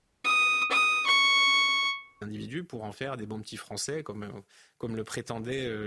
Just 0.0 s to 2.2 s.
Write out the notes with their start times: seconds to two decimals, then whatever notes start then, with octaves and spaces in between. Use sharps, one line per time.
0.25 D#6
0.71 D#6
1.06 C#6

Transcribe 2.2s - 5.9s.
individus pour en faire des bons petits Français, comme, comme le prétendait